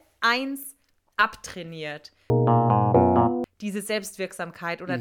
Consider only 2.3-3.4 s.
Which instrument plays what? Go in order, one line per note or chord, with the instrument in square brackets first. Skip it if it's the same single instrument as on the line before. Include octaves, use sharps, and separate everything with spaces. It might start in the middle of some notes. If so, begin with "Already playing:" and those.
Already playing: [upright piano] B2 A#3 D#4 G#4
[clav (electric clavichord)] A#2
G#2
[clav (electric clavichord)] F#2 [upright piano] B3 F4 B4
[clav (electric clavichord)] A#2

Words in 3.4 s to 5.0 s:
Diese Selbstwirksamkeit oder Mhm.